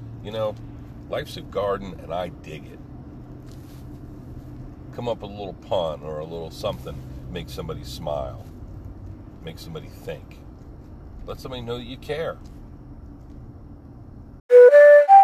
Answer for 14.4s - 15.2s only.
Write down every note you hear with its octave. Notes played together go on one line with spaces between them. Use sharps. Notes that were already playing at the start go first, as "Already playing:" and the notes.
B4
D5
G5